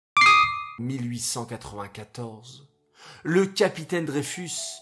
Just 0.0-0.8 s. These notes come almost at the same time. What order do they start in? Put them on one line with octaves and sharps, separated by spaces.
D6 C7 D#6